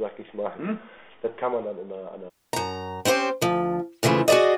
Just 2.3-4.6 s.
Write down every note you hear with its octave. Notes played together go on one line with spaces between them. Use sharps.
F#2 A#5
C4 C#4 E4 G4 C5
D2 F3
E2 C#3 E3 F3 A3
F#4 G#4 A4 D5 D#5